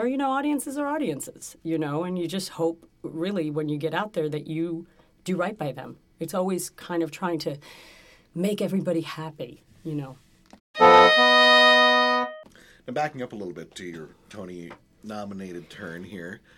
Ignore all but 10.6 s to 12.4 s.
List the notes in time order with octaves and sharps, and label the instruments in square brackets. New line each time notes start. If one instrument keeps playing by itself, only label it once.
[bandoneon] F3 B3 A4 [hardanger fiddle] D#5
[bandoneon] B3